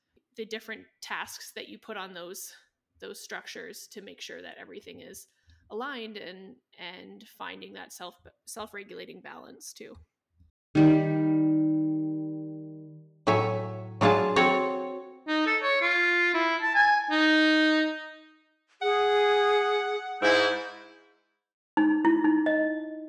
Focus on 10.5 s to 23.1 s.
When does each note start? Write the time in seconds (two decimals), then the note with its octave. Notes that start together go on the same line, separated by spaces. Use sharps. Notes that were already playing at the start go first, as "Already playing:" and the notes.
10.75 D#3 G3
13.27 A2 F#3 C#5 E5 G#5
14.01 F#3 D4 F4 G#4 A5
14.36 C4 F#4 A4 C#5
15.28 D#4
15.46 A4
15.62 C#5
15.81 F4
16.34 E4
16.62 A5
16.75 G#5
17.11 D#4
18.82 G#4 F#5
20.21 G#2 E4 G6
21.77 D#4
22.05 E4
22.24 D#4
22.46 D#5